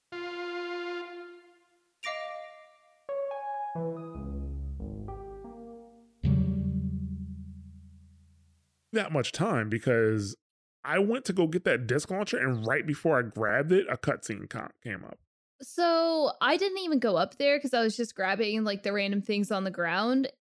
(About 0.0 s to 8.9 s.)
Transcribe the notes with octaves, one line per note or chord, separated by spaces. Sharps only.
F4
D#5 F5 D6 A#6 D7 F7
C#5
G#5
G#5
E3
D#6
C#2
G#1
G4
A#3
E2 C#3 F#3 G3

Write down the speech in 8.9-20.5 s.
that much time because I went to go get that disc launcher, and right before I grabbed it, a cutscene co- came up. So I didn't even go up there because I was just grabbing like the random things on the ground